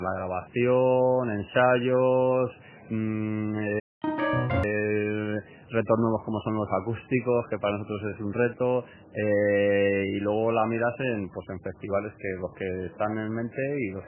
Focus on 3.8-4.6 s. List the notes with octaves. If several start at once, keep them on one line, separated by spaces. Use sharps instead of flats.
D#4
D#4 C#5 D5
B2
F2 A#2 C#4 C5 F5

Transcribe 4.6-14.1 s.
eh, retornos como son los acústicos, que para nosotros es un reto, eh, y luego la miras en, pues, en festivales que los que están en mente y los